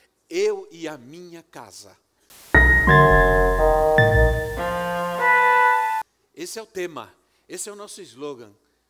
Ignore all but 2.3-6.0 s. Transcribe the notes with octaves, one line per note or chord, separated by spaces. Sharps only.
B1 A#6
F#2 D3 C6 G#6 A6
F1
D#3
A2 A6
A#1 D#3
F3
B4 A5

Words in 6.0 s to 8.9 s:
Esse é o tema. Esse é o nosso slogan,